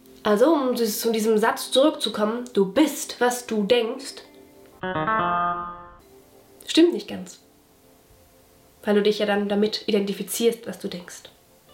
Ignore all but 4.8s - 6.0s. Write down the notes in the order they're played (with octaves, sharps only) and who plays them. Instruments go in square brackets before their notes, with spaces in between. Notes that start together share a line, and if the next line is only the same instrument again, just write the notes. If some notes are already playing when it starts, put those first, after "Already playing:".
[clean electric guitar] F#3
D#3
A3
F3